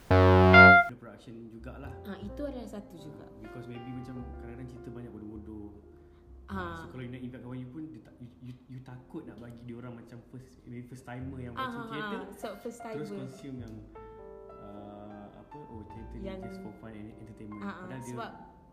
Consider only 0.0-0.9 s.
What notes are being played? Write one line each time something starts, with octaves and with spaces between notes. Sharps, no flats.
F#2
F5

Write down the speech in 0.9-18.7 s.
the production jugalah. Ah itu adalah satu juga. Because maybe macam kadang-kadang cerita banyak bodoh-bodoh. Ah. So kalau you nak invite kawan you pun dia tak, you, you, you takut nak bagi dia orang macam first maybe first timer yang macam ah, theater. ah. So first Terus timer. consume yang uh, apa oh theater Yang- just for fun and entertainment. Dia sebab